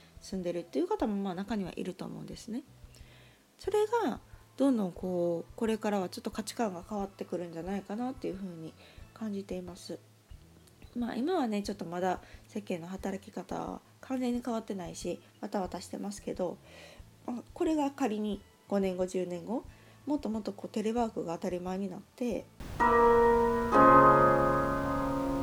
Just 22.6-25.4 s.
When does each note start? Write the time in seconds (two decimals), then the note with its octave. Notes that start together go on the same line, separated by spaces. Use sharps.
22.80 A#3 A#4 B4 E5
23.72 C#3 F3 G#3 G#4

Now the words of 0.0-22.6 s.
住んでるっていう方もまあ中にはいると思うんですね。それがどんどんこうこれからはちょっと価値観が変わってくるんじゃないかなっていうふうに感じています。まあ今はねちょっとまだ世間の働き方は完全に変わってないしわたわたしてますけど、まあ、これが仮に5年後10年後 もっともっとこうテレワークが当たり前になって